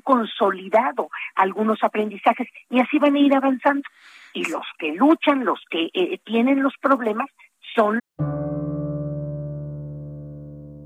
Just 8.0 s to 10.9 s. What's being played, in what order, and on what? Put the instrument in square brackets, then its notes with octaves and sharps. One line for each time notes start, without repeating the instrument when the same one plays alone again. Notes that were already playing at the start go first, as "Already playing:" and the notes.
[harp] D2 D3 E3 D4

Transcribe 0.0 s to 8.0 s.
consolidado algunos aprendizajes y así van a ir avanzando. Y los que luchan, los que eh, tienen los problemas, son